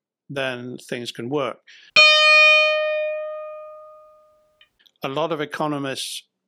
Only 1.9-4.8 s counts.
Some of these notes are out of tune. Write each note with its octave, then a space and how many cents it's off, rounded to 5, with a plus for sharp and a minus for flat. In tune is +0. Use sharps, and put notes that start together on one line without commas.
D#5 -25